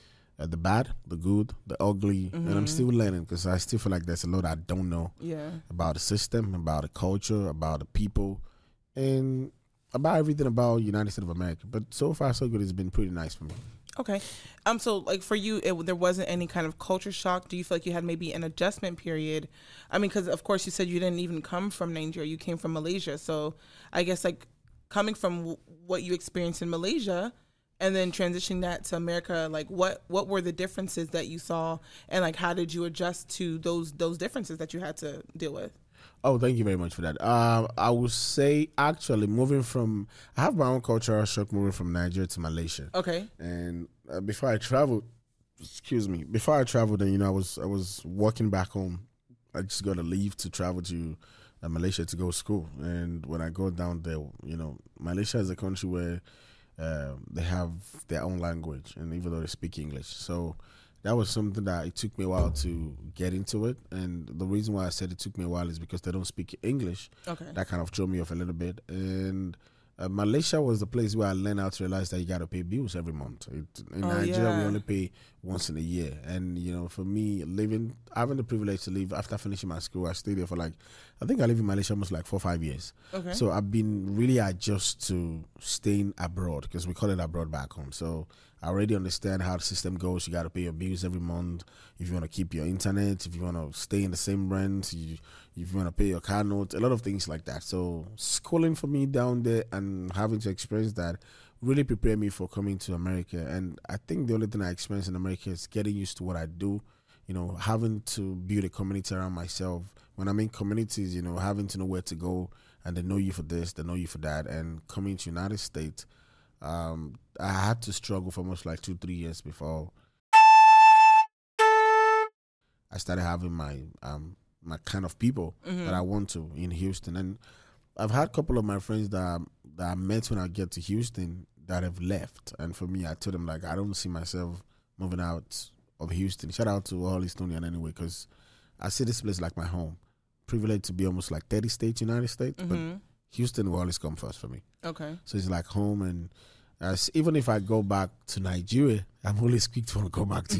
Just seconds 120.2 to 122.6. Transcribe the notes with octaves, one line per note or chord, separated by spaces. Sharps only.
A5
A4